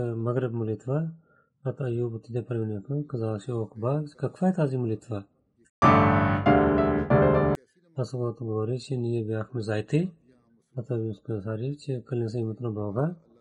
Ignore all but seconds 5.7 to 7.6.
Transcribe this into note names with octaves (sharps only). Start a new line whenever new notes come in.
A1 G2 D3 A3 D6
E1 D2 D3 G3 F5
E5
E1 D2 D3 G3 D5
C5
D5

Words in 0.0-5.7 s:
Магреб молитва. Ата Аюб отиде при него, каза си Укба, каква е тази молитва?